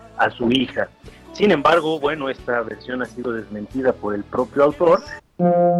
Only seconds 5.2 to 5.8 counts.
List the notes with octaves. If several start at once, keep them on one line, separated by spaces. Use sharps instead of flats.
F3